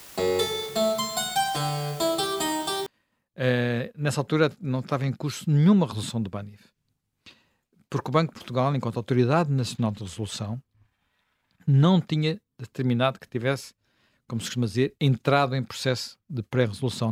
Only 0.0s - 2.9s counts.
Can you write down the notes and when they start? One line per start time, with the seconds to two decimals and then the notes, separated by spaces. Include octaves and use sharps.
0.18 F#2
0.39 A4
0.76 A3
0.99 C6
1.17 F#5
1.36 G5
1.55 D3
2.00 E4
2.18 G4
2.40 D#4
2.67 G4